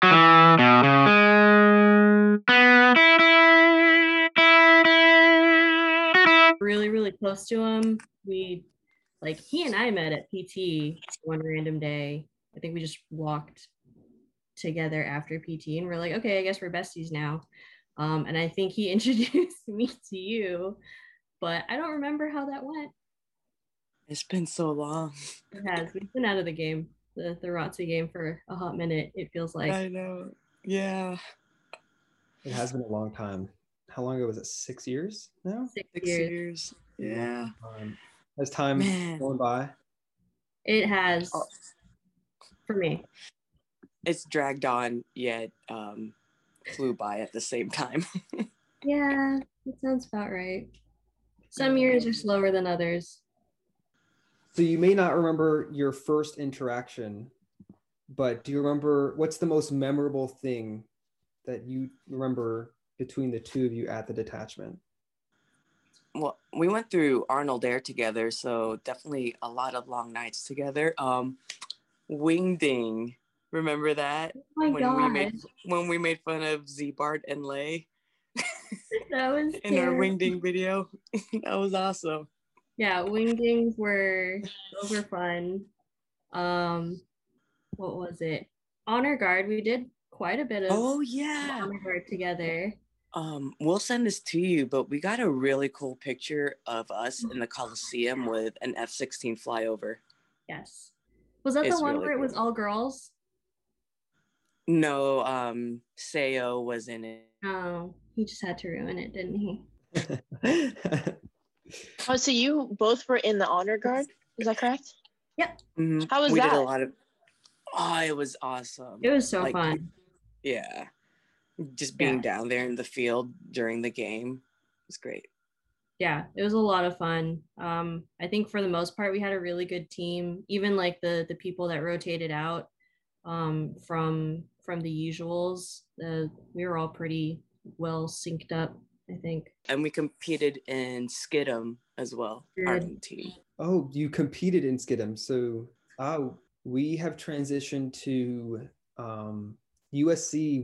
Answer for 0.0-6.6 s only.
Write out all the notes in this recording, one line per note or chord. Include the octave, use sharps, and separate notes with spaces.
F#3
E3
B2
C#3
G#3
B3
E4
E4
E4
E4
F#4
E4